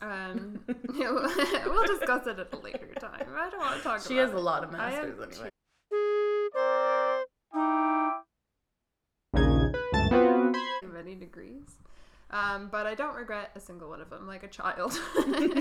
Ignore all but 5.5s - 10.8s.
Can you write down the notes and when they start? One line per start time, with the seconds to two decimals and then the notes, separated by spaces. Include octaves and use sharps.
5.91 G#4
6.55 C4 A#4 C5 D5
7.54 D#4 E4 G5 D6
9.34 A#1 D#2 A#2 C#3 D#4 G#6
9.74 B4
9.92 G1 C#2 F#2 A3 A5 A6
10.11 B3 C4 F4 F#4 B4
10.54 C5 B5 C6 G#6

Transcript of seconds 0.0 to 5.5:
Um, we'll discuss it at a later time. I don't want to talk about it. She about has it. a lot of masters I have anyway.